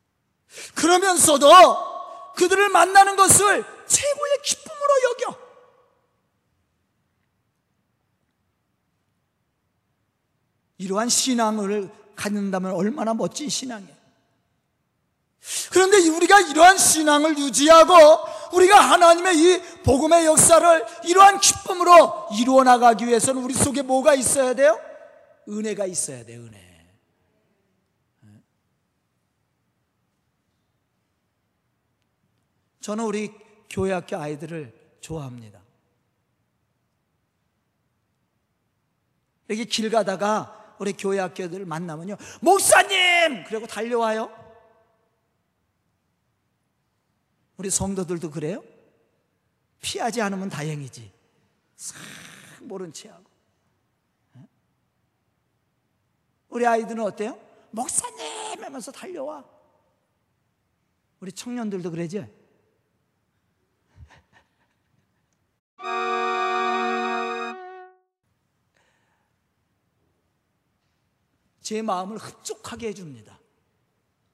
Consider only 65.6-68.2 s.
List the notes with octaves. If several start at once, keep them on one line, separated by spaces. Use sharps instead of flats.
A#3 F#4 D6 D#6